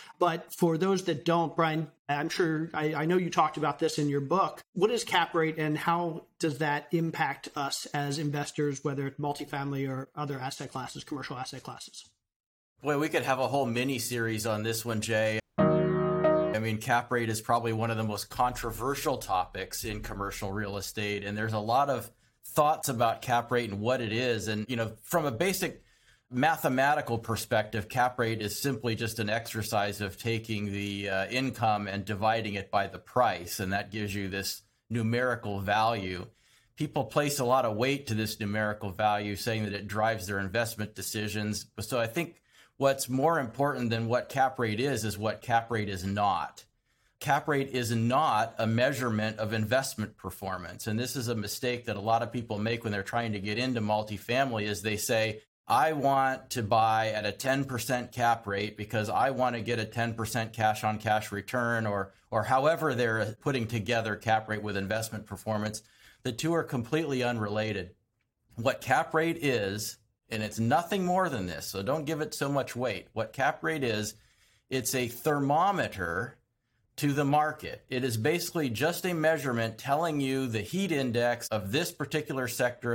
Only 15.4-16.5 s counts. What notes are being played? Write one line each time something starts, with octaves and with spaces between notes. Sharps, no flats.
D#2 D#3 F#3 D#4
D#4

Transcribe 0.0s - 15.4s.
But for those that don't, Brian, I'm sure I, I know you talked about this in your book. What is cap rate, and how does that impact us as investors, whether it's multifamily or other asset classes, commercial asset classes? Boy, we could have a whole mini series on this one, Jay.